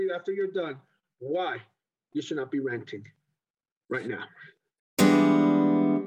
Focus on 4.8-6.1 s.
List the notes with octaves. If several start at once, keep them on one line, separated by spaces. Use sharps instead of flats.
E3 G3 G#3 B3 D4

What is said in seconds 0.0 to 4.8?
you after you're done why you should not be renting right now.